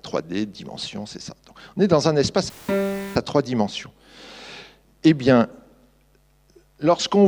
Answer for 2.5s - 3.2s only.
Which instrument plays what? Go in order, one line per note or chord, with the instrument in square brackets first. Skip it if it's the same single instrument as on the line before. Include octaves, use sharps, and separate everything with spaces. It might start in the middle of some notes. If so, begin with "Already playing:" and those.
[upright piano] G3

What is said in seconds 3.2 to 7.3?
à trois dimensions. Eh bien, lorsqu'on